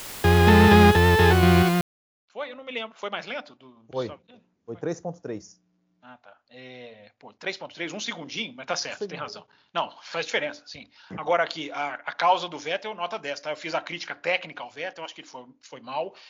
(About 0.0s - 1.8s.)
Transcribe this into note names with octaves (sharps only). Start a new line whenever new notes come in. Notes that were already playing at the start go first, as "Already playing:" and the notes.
F2 G#4
G#3 A4
F2 G#4
F2 A4
F2 G#4
F#4
F3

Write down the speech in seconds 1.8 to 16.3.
Foi? Eu não me lembro. Foi mais lento? Do, Foi. Foi 3.3. Ah, tá. É, 3.3, um segundinho, mas tá certo, tem razão. Não, faz diferença, sim. Agora aqui, a, a, causa do Vettel, nota 10, tá? Eu fiz a crítica técnica ao Vettel, acho que ele foi, foi mal.